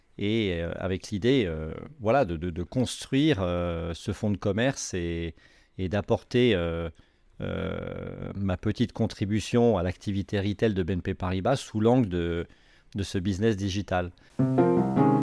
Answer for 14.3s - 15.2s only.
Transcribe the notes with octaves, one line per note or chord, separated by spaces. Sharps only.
C3
F3 C4 F4 A#4
C2
C3 D#3 G#3 C#4